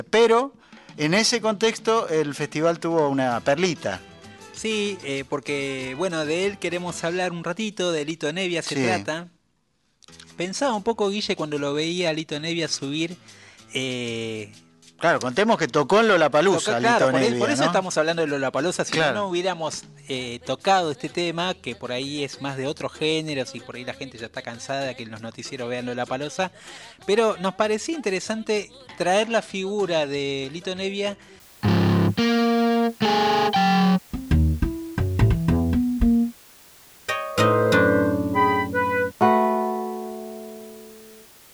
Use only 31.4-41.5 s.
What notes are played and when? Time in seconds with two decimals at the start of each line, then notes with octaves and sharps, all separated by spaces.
31.65 G#2 F3
32.18 A#3
33.02 A3 G#4
33.54 F#3 G5
34.13 C4
34.31 D#2
34.62 E4
34.98 F#2
35.19 A1
35.30 E3
35.48 E2
35.73 B3
36.01 A#3
37.08 C#5 D#5 G5
37.38 A2 D#4 B4 C5 D#5
37.72 F#2 D4
38.35 G#4 G5 B5
38.74 B4
39.21 A3 F#4 B4